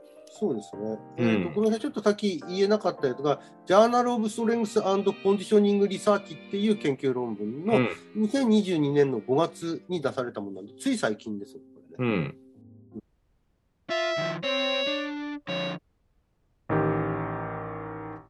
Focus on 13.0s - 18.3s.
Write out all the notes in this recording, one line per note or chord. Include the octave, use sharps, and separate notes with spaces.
F4 E5
D#3 F3
C4 C5 C#5
D4
D3 F3 C#5
A1 D#3 G4